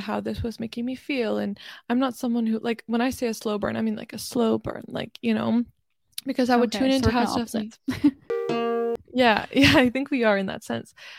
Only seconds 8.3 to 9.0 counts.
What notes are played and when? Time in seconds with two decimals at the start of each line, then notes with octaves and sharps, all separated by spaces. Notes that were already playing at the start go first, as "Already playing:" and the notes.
Already playing: G4 A#4
8.49 A#3